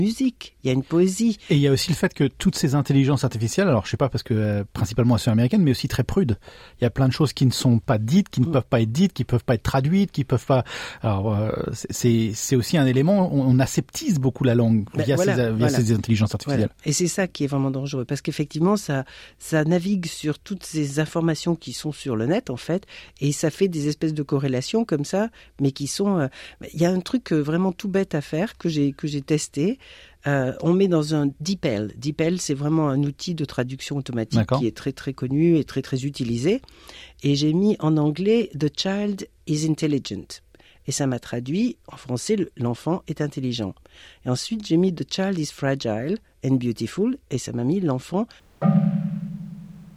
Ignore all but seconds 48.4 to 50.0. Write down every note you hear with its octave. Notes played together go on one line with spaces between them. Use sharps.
D3 E3 F3 G3 G#3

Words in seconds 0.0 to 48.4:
musique, il y a une poésie. Et il y a aussi le fait que toutes ces intelligences artificielles, alors je sais pas parce que euh, principalement elles sont américaines, mais aussi très prudes. Il y a plein de choses qui ne sont pas dites, qui ne mm. peuvent pas être dites, qui peuvent pas être traduites, qui peuvent pas. Alors c'est c'est aussi un élément, on, on aseptise beaucoup la langue ben, via, ces, intelligences artificielles. Et c'est ça qui est vraiment dangereux, parce qu'effectivement, ça, ça navigue sur toutes ces informations qui sont sur le net, en fait, et ça fait des espèces de corrélations comme ça, mais qui sont... Euh, il y a un truc euh, vraiment tout bête à faire que j'ai que j'ai testé. Euh, on met dans un DeepL. DeepL, c'est vraiment un outil de traduction automatique qui est très très connu et très très utilisé. Et j'ai mis en anglais The child is intelligent. Et ça m'a traduit en français l'enfant est intelligent. Et ensuite j'ai mis The child is fragile and beautiful et ça m'a mis l'enfant